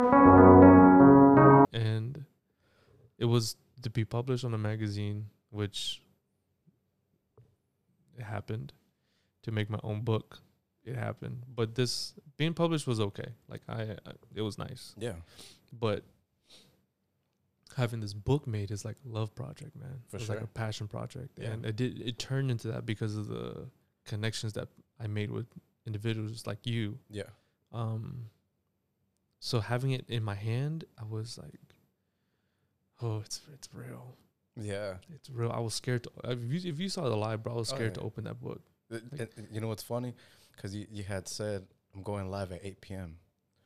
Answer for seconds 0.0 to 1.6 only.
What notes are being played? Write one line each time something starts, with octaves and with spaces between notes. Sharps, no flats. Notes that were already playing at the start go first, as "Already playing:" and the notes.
Already playing: B3
C#4
F#2
B3
F#3 C#4
C#3
C#3 D#4